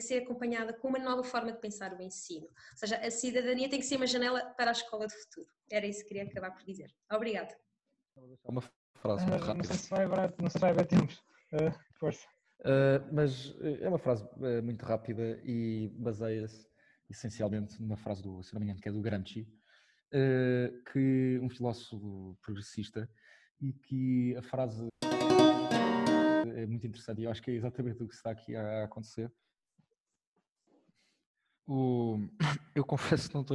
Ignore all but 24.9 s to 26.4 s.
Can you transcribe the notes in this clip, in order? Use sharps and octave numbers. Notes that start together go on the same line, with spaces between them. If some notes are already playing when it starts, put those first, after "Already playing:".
D#4
F#4
D#4
F#4
D#4
G2 F#3 A#3
D#4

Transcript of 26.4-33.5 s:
é muito interessante e eu acho que é exatamente o que está aqui a acontecer. O, eu confesso que não estou